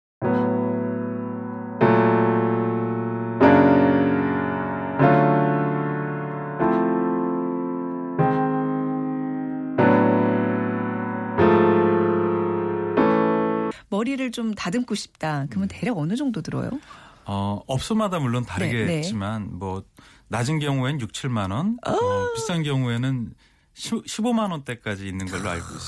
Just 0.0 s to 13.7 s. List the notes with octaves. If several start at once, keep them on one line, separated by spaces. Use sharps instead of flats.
A2 F#3 B3
A#2 F#3 A3
F#2 C#3 F#3 A#3 D4
D3 F#3 A3 C#4 F4
F3 A3 C4 E4
D#3 G#3 C4
A2 F#3 B3 D4
G#2 F3 A3
E3 A3 C#4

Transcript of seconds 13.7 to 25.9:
머리를 좀 다듬고 싶다. 그러면 대략 어느 정도 들어요? 어, 업소마다 물론 네, 다르겠지만 뭐 낮은 경우엔 6, 7만 원, 어, 비싼 경우에는 15만 원대까지 있는 걸로 알고 있습니다.